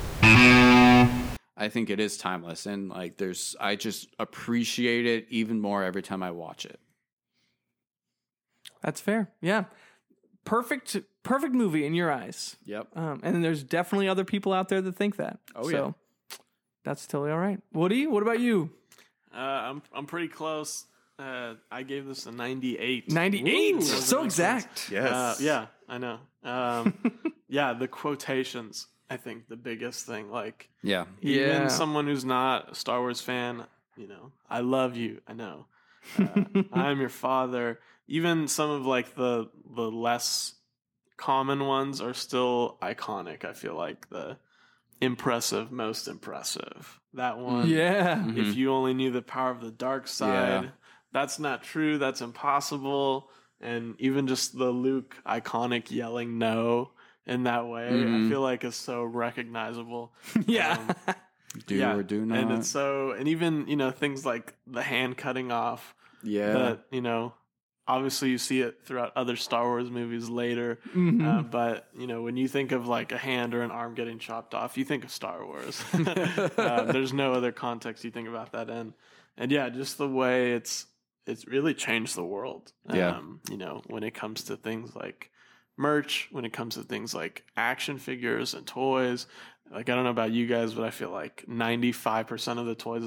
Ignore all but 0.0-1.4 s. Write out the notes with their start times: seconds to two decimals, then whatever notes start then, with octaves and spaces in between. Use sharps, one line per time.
0.23 A2
0.36 B2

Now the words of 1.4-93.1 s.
I think it is timeless and like there's I just appreciate it even more every time I watch it. That's fair. Yeah, perfect, perfect movie in your eyes. Yep. Um, and there's definitely other people out there that think that. Oh, so, That's totally all right. Woody, what about you? Uh, I'm I'm pretty close. Uh, I gave this a 98. 98. Ooh, so exact. Yes. Uh, yeah, I know. Um, yeah, the quotations. I think the biggest thing. Like Yeah. Yeah. even someone who's not a Star Wars fan, you know, I love you. I know. Uh, I'm your father. Even some of like the the less common ones are still iconic. I feel like the impressive, most impressive. That one. Yeah. Mm-hmm. If you only knew the power of the dark side, Yeah. that's not true. That's impossible. And even just the Luke iconic yelling no in that way, Mhm. I feel like is so recognizable. Yeah. Do or do not. And it's so, and even, you know, things like the hand cutting off yeah. that, you know, obviously you see it throughout other Star Wars movies later. Mhm. Uh, but, you know, when you think of like a hand or an arm getting chopped off, you think of Star Wars. uh, there's no other context you think about that in. And yeah, just the way it's, it's really changed the world. Yeah. Um, you know, when it comes to things like merch, when it comes to things like action figures and toys. Like, I don't know about you guys, but I feel like 95% of the toys